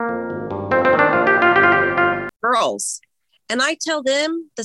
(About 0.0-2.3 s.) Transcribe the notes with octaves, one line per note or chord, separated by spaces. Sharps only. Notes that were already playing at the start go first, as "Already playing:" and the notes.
Already playing: A#3
F2
G#1
G2
F2 C4
C4
D#3
D4
A#1 F4
G4
A#2
F4
G1 G4
F4
F2 G4
G1 F4